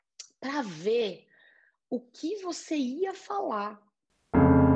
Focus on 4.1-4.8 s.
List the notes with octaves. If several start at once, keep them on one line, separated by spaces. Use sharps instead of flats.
F1 F2 C#3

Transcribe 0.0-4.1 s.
para ver o que você ia falar.